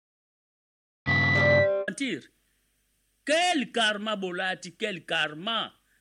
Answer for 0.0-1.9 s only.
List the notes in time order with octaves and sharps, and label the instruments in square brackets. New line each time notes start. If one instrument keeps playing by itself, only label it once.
[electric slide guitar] G2 C#3 [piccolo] B6
[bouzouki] G3 A3 C4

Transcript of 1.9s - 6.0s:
quel karma bolati quel karma